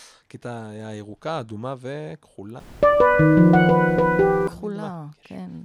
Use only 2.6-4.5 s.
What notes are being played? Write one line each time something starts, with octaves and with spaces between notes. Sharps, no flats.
D5
B4
D#3
F3
F#5
B4
B4
G4